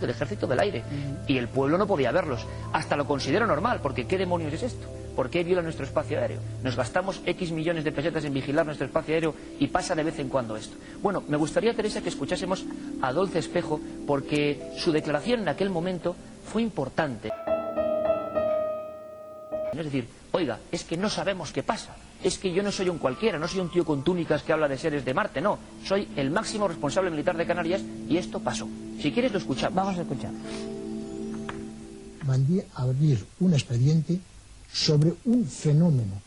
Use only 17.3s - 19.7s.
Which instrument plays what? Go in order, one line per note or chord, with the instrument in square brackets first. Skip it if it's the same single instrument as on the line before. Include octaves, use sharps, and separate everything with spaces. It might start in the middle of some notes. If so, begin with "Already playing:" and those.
Already playing: [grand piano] E5
E5
D#5
E5
D#5
D#5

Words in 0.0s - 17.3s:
del Ejército del Aire y el pueblo no podía verlos. Hasta lo considero normal, porque ¿qué demonios es esto? ¿Por qué viola nuestro espacio aéreo? Nos gastamos X millones de pesetas en vigilar nuestro espacio aéreo y pasa de vez en cuando esto. Bueno, me gustaría, Teresa, que escuchásemos a Dolce Espejo, porque su declaración en aquel momento fue importante,